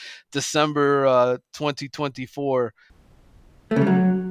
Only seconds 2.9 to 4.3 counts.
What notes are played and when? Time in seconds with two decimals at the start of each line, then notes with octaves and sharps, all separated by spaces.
3.71 A3
3.76 C#3
3.81 G3
3.87 F#3